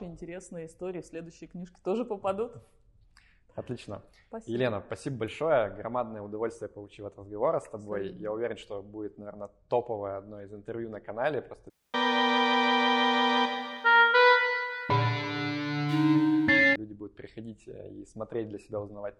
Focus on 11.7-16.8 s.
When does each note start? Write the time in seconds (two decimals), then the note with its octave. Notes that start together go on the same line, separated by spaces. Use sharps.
11.94 B3 A#4 D5 G5
13.85 A#4
14.14 B4
14.90 A#2 D3 D4
15.90 D#4
16.48 C#4 A6 C7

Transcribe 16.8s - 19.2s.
люди будут приходить э, и смотреть для себя, узнавать